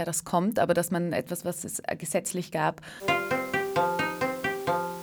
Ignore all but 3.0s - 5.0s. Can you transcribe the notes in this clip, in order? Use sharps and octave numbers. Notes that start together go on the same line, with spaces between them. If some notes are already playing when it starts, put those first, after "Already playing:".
Already playing: G3
F4
C4
G4
F3
D#4
C4
G4
F3